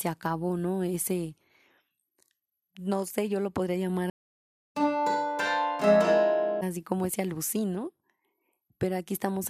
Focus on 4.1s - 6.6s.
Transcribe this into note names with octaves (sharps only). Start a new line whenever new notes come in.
D4
B4
B4 C5 F5 G5 A5
F2 G#3 E5
G#3 E4 F4 A#4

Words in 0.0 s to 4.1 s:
se acabó, ¿no? Ese, no sé, yo lo podría llamar